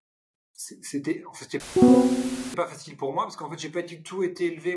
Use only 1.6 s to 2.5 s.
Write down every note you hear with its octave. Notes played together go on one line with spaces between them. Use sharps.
F#4
B3
C4
B4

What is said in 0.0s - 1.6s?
c'était, en c'était